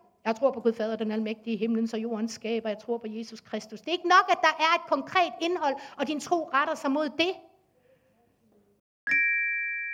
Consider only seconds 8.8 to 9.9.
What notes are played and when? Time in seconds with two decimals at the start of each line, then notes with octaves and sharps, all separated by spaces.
9.07 G#6 A#6 D7